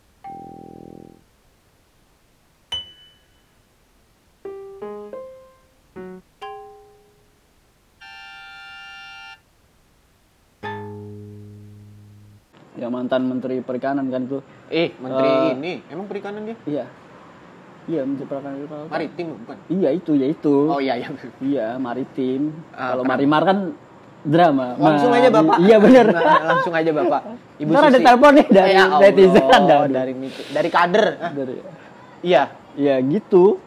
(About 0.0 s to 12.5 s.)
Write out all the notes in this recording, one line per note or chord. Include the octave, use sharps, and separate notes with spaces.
E1 G5
F#7
G4
G#3
C5
F#3
G#4 G5 C6 G#6
G5 A5 F6
G#2 G#4 G#5 A5